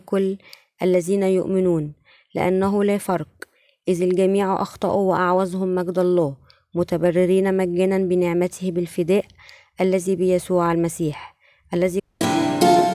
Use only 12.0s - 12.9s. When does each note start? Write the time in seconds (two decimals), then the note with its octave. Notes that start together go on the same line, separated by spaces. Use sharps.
12.21 D2 C3 E3 E4 G4
12.61 F4 A4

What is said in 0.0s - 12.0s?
كل الذين يؤمنون لأنه لا فرق إذ الجميع أخطأوا وأعوزهم مجد الله متبررين مجانا بنعمته بالفداء الذي بيسوع المسيح الذي